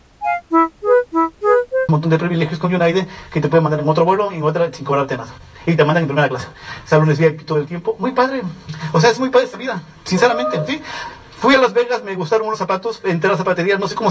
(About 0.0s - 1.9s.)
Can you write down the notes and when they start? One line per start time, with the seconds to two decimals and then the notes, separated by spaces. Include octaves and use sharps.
0.22 F5 G#5
0.51 E4
0.82 G#4 B4
1.13 E4
1.42 G#4 B4
1.73 C5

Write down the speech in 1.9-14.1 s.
un montón de privilegios con United que te pueden mandar en otro vuelo y en otra sin cobrarte nada. Y te mandan en primera clase. Salones VIP todo el tiempo. Muy padre. O sea, es muy padre esta vida. Sinceramente, ¿sí? Fui a Las Vegas, me gustaron unos zapatos, entré a la zapatería, no sé cómo